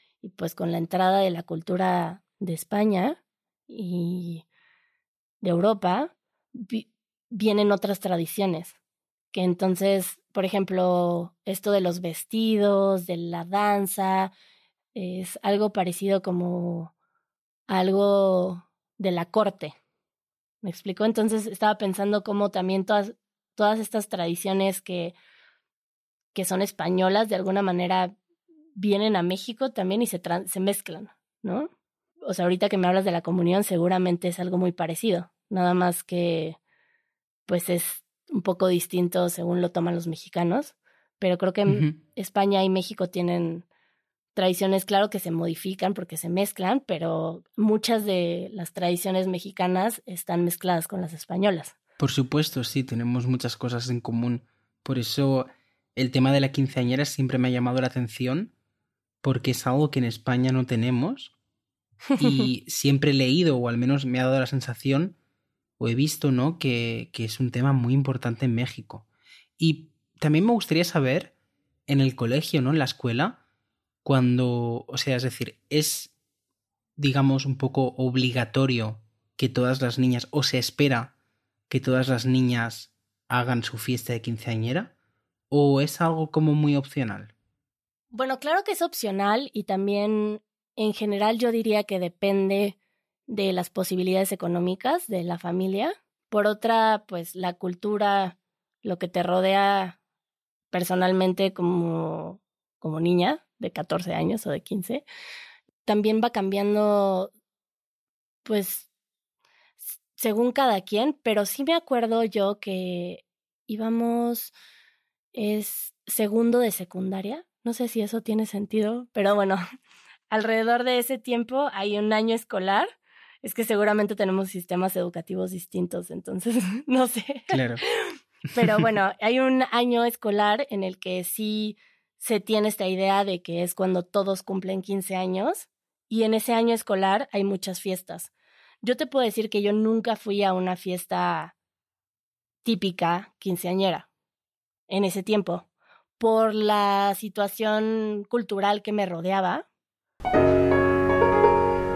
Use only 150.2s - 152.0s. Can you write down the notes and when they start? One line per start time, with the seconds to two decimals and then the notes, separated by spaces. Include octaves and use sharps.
150.25 F#5
150.33 F#2 C#3 F#3 D#5
150.71 C#5
151.09 C#5
151.21 A#4
151.32 G#4
151.44 A#4